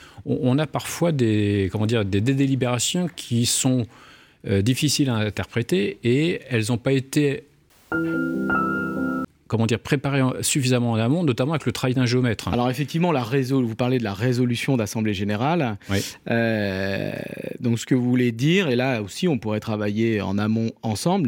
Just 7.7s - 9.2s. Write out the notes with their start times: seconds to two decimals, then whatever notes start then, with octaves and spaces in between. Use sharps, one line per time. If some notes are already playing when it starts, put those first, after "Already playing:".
7.92 E3 F6
8.13 C4
8.34 G3
8.50 F6
8.55 E3 E6
8.76 E3
8.96 C4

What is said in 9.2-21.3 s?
comment dire, préparer suffisamment en amont, notamment avec le travail d'un géomètre. Alors effectivement, la résol... vous parlez de la résolution d'assemblée générale. Oui. Euh, donc ce que vous voulez dire, et là aussi on pourrait travailler en amont ensemble,